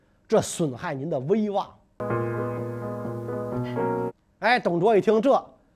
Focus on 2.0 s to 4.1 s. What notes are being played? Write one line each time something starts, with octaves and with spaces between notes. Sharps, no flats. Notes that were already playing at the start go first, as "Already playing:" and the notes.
Already playing: A#2 G#3 B3
A#2
G#3 B3
A#2
G#3 B3
A#2
G#3 B3
B2
F#3 A#3 C#4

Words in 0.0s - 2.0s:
这损害您的威望。